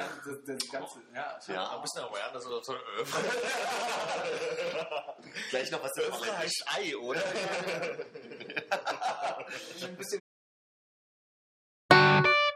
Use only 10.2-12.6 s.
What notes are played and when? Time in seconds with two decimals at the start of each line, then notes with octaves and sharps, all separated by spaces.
11.91 D3 G3 F#4
12.25 D5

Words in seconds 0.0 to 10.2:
Ganze, das, das Ganze, ja, schon. Ja. Ein bisschen Awareness oder so. Gleich noch was zu Öffne heißt Ei, oder? ein